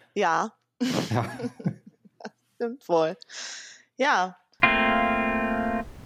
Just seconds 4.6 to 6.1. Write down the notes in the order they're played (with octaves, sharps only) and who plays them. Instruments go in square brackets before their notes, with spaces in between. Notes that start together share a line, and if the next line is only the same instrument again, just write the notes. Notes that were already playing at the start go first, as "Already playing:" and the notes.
[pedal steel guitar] A3 A#3 C4 F4